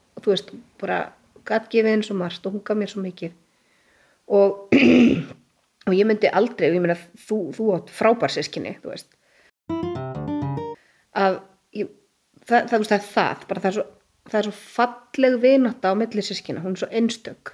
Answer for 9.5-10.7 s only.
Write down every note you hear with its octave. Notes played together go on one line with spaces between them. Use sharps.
E4
F4
C3
D2
D4
C#3
A#4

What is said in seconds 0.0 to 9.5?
og þú veist, bara gat gefið henn svo margt og hún gaf mér svo mikið. Og og ég myndi aldrei, og ég meina þú, þú átt frábær sískinni, þú veist